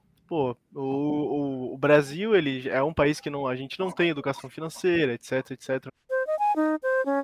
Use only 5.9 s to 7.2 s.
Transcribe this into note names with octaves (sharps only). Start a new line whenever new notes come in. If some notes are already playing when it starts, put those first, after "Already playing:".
C5
D#5
G#5
D#4
C5
C#4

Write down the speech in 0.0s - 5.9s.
Pô, o, o, o, Brasil, ele é um país que não, a gente não tem educação financeira, etc, etc.